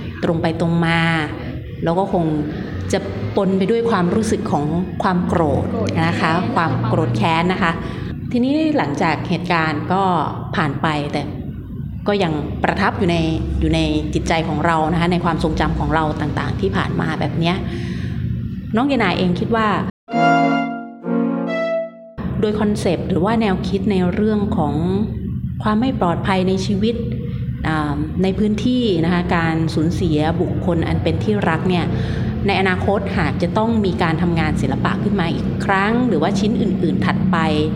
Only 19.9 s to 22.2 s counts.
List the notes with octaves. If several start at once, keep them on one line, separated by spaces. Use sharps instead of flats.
E3 A#3 C#4 F5
F3 A#3 C#4
E5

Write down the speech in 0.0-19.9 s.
ตรงไปตรงมาแล้วก็คงจะปนไปด้วยความรู้สึกของความโกรธนะคะ ความโกรธแค้นนะคะทีนี้หลังจากเหตุการณ์ก็ผ่านไปแต่ก็ยังประทับอยู่ในอยู่ในจิตใจของเรานะคะในความทรงจำของเราต่างๆ ที่ผ่านมาแบบเนี้ยน้องเยนาเองคิดว่า